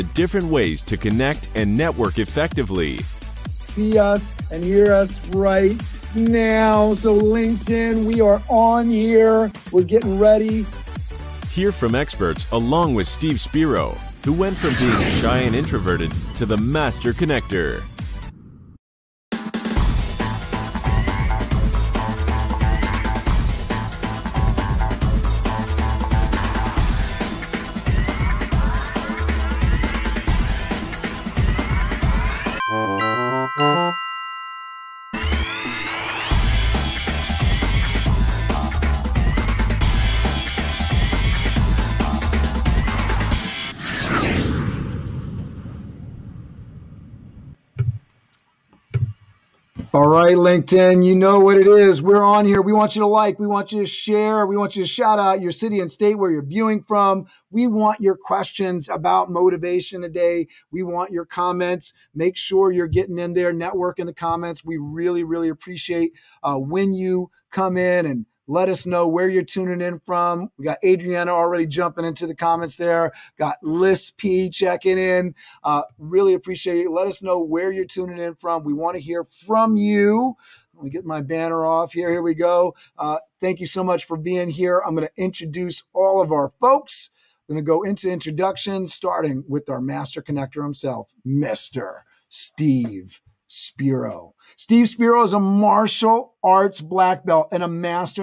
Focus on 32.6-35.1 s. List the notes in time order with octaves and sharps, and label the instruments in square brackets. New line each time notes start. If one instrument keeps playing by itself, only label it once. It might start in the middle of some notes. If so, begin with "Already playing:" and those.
Already playing: [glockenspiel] C6 G6 D7 G7
[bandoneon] A2
G2
[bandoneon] A2 [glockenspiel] E6 B6 F7
[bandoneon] B2
C3
[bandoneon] D3 [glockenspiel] E6 B6 F7
[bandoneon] F3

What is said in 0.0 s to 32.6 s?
different ways to connect and network effectively. See us and hear us right now. So, LinkedIn, we are on here. We're getting ready. Hear from experts along with Steve Spiro, who went from being shy and introverted to the master connector.